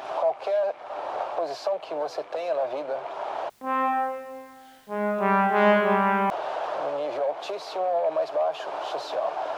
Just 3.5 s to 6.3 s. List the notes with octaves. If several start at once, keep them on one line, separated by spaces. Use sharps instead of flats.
C4
G#3
G3
G#3
G3